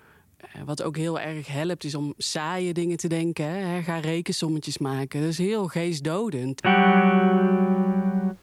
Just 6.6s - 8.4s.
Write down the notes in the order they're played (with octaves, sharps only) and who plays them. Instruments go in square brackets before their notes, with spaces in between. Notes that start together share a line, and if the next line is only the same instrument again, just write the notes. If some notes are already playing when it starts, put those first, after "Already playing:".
[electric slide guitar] F#3 G3 F#4 G4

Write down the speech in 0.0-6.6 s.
Eh, wat ook heel erg helpt, is om saaie dingen te denken. Hè. Ga rekensommetjes maken. Dat is heel geestdodend.